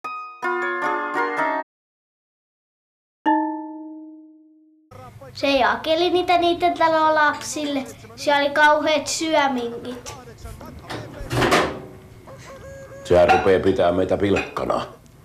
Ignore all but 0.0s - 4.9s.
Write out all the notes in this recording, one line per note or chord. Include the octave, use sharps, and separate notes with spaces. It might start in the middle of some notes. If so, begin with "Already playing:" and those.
D#6
B3 F4
C#5
D4 F4 G#4
D4 F#4 A#4 C6
C#4 D#4 E5 A5
D#4 E4 D#5